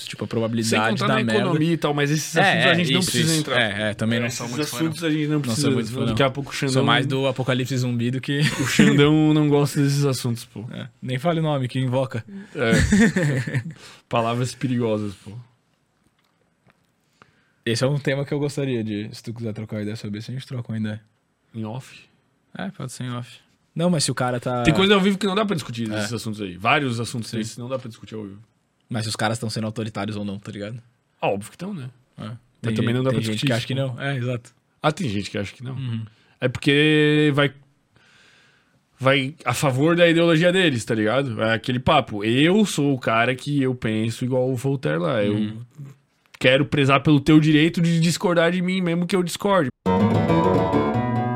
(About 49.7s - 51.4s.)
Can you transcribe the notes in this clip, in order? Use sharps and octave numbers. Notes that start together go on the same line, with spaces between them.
F#2 F#3
G#2 G#3
F#3
E2 E3
E2 E3
F#2 F#3
D3
E2 E3
D2 D3
B2
B2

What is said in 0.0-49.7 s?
Tipo, a probabilidade da na merda. economia e tal, mas esses É, assuntos é, a gente não isso, precisa isso. entrar. É, é, também não Esses sou muito fã, não. assuntos a gente não precisa. sou muito fã, não. Daqui a pouco o Xandão, Sou mais do apocalipse zumbi do que... o Xandão não gosta desses assuntos, pô. É, nem fale o nome, que invoca. É. Palavras perigosas, pô. Esse é um tema que eu gostaria de, se tu quiser trocar ideia sobre isso, a gente troca uma ideia. Em off. É, pode ser em off. Não, mas se o cara tá. Tem coisa ao vivo que não dá pra discutir É. esses assuntos aí. Vários assuntos Sim. desses não dá pra discutir ao vivo. Mas se os caras estão sendo autoritários ou não, tá ligado? Ah, óbvio que estão, né? É. Mas Tem também não dá tem pra gente discutir que isso, acha que pô. não. É, exato. Ah, tem gente que acha que não. Uhum. É porque vai. Vai a favor da ideologia deles, tá ligado? É aquele papo. Eu sou o cara que eu penso igual o Voltaire lá. Eu Uhum. Quero prezar pelo teu direito de discordar de mim, mesmo que eu discorde.